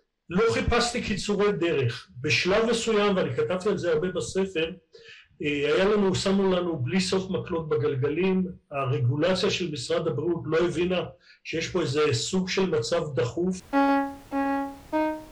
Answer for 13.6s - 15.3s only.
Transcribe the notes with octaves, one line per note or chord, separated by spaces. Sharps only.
C#4
C#4
D#4